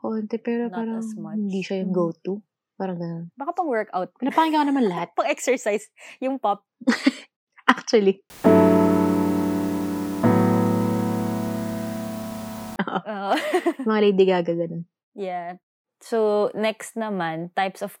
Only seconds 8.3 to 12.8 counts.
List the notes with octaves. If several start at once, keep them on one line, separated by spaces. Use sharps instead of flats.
G2 F#3 A3 E4 A4
A2 F#3 B3